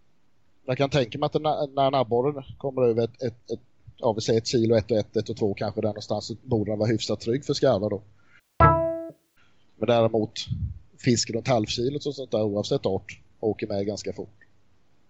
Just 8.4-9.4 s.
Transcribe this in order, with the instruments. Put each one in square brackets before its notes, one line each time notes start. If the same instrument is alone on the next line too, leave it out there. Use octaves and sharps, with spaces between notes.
[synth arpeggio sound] E2 A#2 D3 [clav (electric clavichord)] E4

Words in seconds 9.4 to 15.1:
Men däremot fisk runt halvkilot och sånt där oavsett art åker med ganska fort.